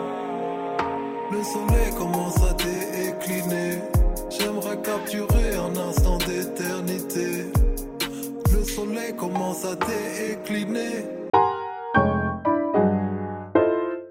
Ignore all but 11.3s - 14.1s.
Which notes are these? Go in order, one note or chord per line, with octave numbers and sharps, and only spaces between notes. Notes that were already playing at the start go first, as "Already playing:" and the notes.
G4 A#4 F#5 G#5 A#5 C6
F1 G#3 C#5 G5 C#6 G6
D4 E4 D5 B5
G2 F#3 F#4 G#4 D#5
E4 F4 A4 C5 D#5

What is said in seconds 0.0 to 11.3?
Le soleil commence à décliner. J'aimerais capturer un instant d'éternité. Le soleil commence à décliner.